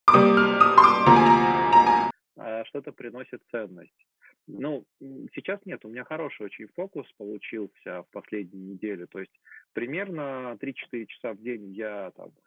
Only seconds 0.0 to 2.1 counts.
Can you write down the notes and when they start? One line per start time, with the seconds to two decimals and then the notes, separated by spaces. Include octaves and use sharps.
0.08 D6
0.13 C3 G3 A#3 D#6
0.37 F6
0.60 D#6
0.78 C6
0.84 D6
1.06 D2 C3 F3 A#3 A#5
1.16 G#5
1.26 A#5
1.73 A#5
1.86 G#5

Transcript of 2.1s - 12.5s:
а что-то приносит ценность. Ну, сейчас нет, у меня хороший очень фокус получился в последнюю неделю. То есть примерно 3-4 часа в день я там